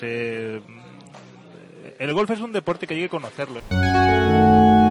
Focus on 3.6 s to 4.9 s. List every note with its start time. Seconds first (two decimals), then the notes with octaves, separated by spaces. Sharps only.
3.71 F#2 F#5
3.83 G#5
3.89 F#2
3.94 F#4 F#5
4.09 A3
4.27 D#3
4.46 F#2